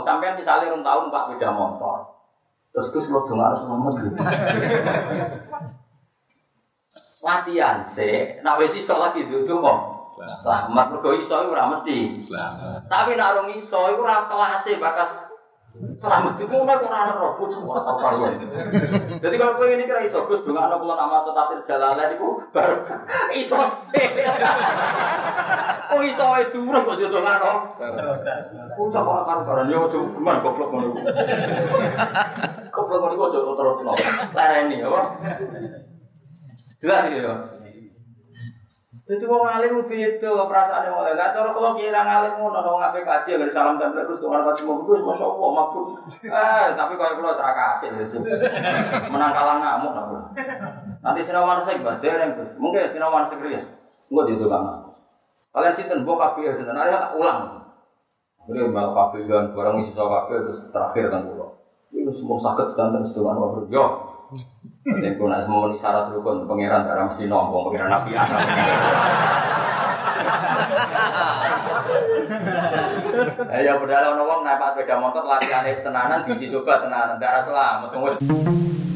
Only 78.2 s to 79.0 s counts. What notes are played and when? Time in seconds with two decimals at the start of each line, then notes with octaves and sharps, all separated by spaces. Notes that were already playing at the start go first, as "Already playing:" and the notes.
Already playing: C#3
78.29 D#3
78.46 F3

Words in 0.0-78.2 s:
Sampai misalnya rum tahun pak beda motor, terus gus mau dongak harus selamat gitu. Latihan se, nak wes iso lagi duduk kok. Selamat mergo iso ora mesti. Tapi nak rung iso iku ora kelas bakas Selamat itu naik orang roh, pucuk orang kalian. Jadi kalau kau ini kira iso, gus dengan anak pulau nama tetasil jalalan itu baru iso. Oh iso itu urut kok. Pucuk orang karu karuan, yo coba gimana goblok mau niku. Goblok mau niku jodoh terus no. Lereni apa? Jelas ini ya. Jadi wong alim beda perasaan yang mulai. Lah cara kalau kira ngalim ngono wong ape kaji agar salam tempel terus tuh orang kaji mau gue masya Allah mabuk. Eh tapi kalau kalau serak kasih itu menang kalah ngamuk lah. Nanti sinawan saya ibadah yang terus mungkin sinawan sekalian. Enggak di tukang. Kalian sinten mbok kabeh ya sinten ada ulang. Malah kabeh kan barang isi kabeh terus terakhir kan kula. Ini semua sakit sedanten sedungan wabar. Yo, Nanti pun nak semua syarat rukun pangeran tak mesti nombong pangeran nabi anak. Eh ya padahal ono wong naik sepeda motor latihan tenanan dicoba tenanan darah selamat wong